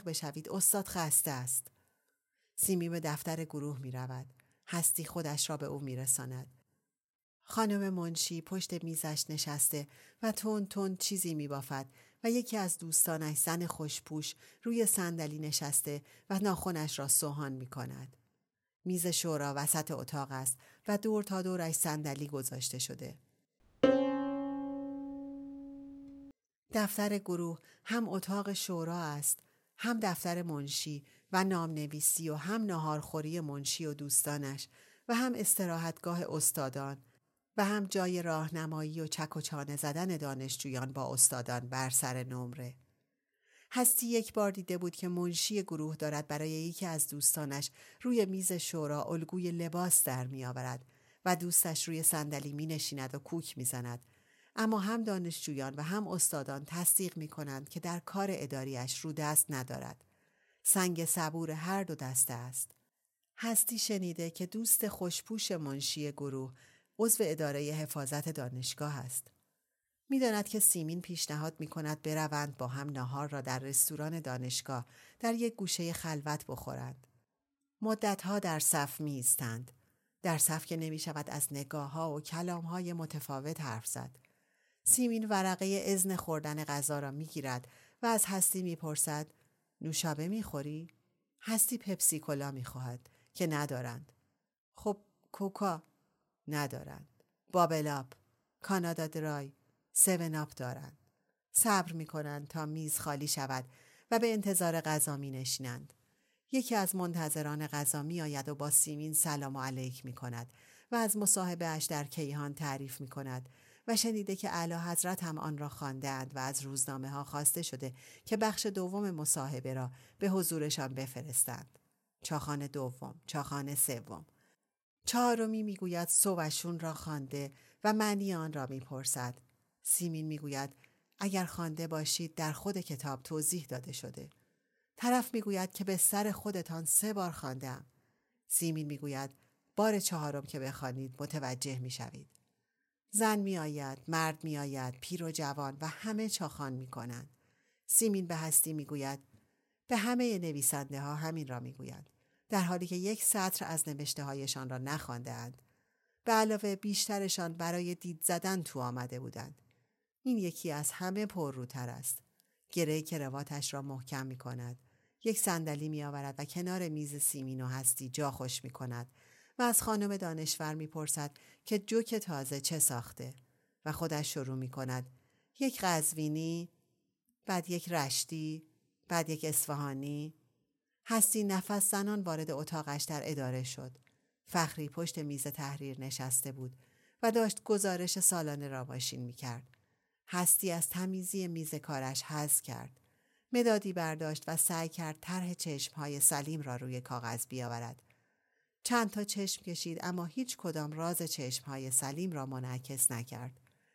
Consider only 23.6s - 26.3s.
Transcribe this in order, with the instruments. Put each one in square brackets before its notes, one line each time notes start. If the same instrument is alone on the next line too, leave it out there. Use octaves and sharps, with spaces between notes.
[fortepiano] C4 [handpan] C#4